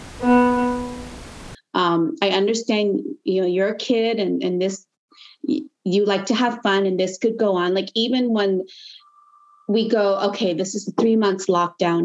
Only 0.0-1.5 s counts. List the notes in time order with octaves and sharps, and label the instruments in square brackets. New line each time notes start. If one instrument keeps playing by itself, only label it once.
[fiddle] B3